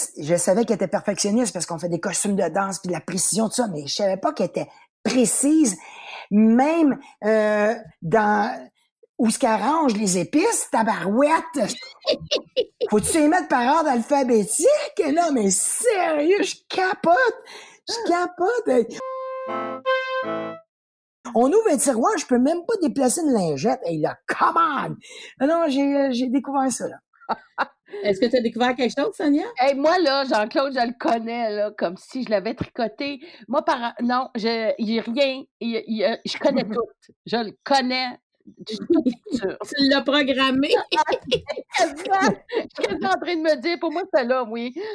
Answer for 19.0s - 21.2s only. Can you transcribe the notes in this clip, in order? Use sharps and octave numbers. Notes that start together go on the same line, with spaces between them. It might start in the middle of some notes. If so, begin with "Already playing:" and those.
Already playing: C5
A#2 A3 C4
C5
A2 E3 A3 C4 E5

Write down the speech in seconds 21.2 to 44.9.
On ouvre un tiroir, je peux même pas déplacer une lingette. Et là, come on! Non, j'ai, j'ai découvert ça, là. Est-ce que tu as découvert quelque chose, Sonia? Hey, moi, là, Jean-Claude, je le connais, là, comme si je l'avais tricoté. Moi, par, non, je, il rien, je connais tout. Je le connais tu l'as programmé. je suis en train de me dire, pour moi, c'est là, oui,